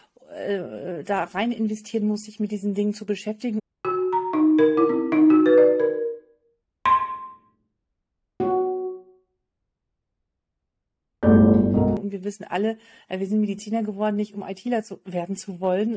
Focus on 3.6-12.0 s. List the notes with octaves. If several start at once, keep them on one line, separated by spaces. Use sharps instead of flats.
F#4
A#5
D#4
A#4
E4
C4
D#4
F#4
B4
D5
A#4
C6
F#4
G1 C2 A2 G#3 D5 G6
G1
B1 G#2 A#4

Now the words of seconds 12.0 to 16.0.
Und wir wissen alle, äh, wir sind Mediziner geworden, nicht um ITler zu werden zu wollen.